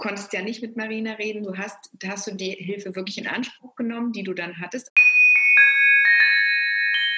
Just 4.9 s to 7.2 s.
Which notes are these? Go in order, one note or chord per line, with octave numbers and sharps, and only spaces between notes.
D#7
C#7
G#6
A#6
A6
G7